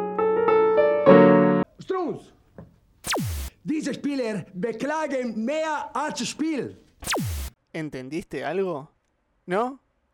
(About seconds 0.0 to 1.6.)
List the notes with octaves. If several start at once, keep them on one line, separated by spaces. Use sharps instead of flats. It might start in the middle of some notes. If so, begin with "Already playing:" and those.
Already playing: F#3 G#4
A4
A#4
A4
D5
D3 F#3 A#3 C#5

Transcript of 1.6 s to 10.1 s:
Strunz? Diese Spieler beklagen mehr als Spiel. ¿Entendiste algo? ¿No?